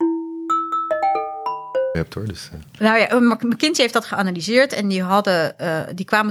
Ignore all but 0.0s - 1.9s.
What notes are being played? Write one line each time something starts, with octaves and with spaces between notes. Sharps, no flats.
E4
E6
E6
D#5
G5
A4
B5
C5